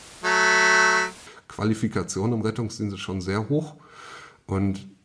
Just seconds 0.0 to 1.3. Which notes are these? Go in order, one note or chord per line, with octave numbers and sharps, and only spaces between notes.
F#3 A3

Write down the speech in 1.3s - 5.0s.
Qualifikation im Rettungsdienst ist schon sehr hoch. Und